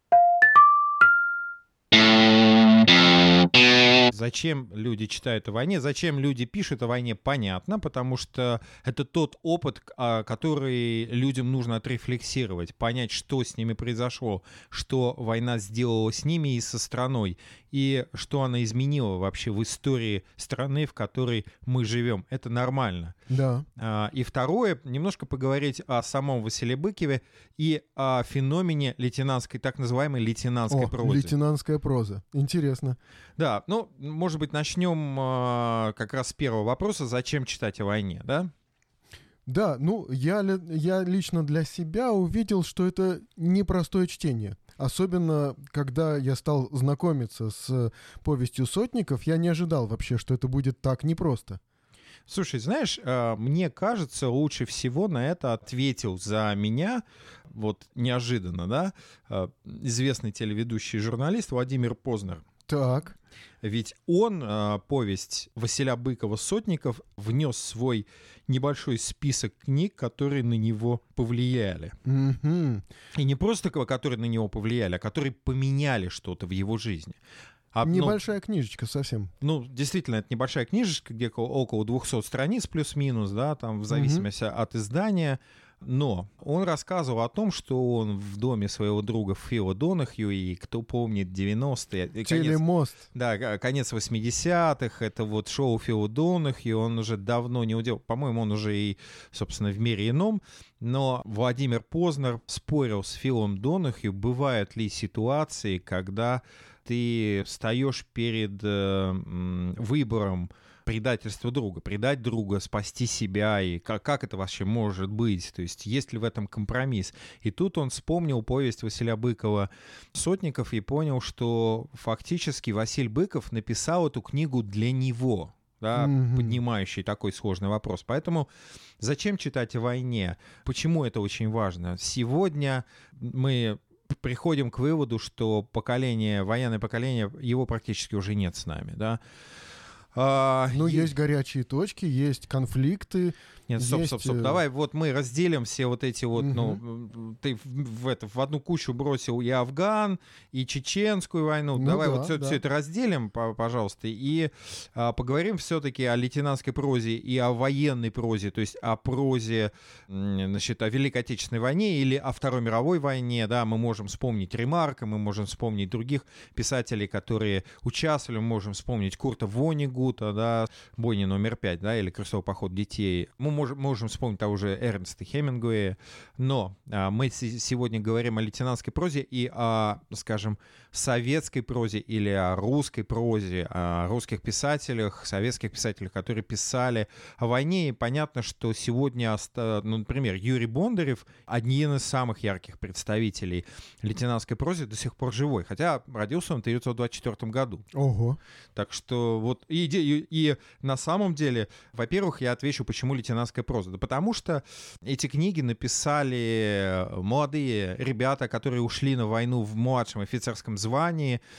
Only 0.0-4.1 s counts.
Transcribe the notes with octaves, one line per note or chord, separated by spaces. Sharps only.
F5
A6
D6
F6
A2
F2
B2